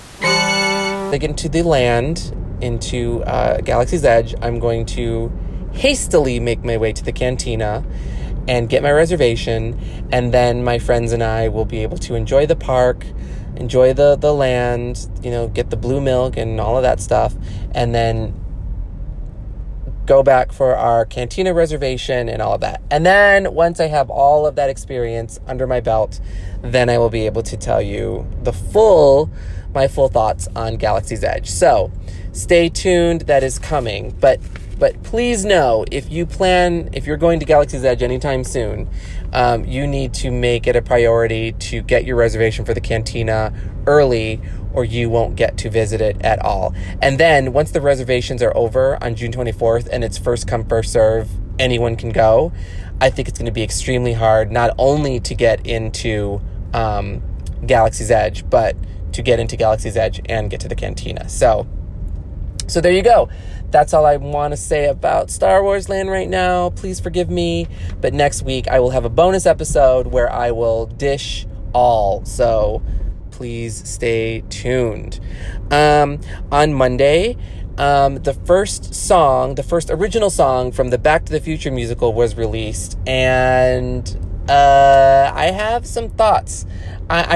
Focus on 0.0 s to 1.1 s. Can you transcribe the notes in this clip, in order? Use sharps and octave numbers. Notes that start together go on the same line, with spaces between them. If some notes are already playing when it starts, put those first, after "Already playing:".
E3 G3 G4 A5 F#6 C#7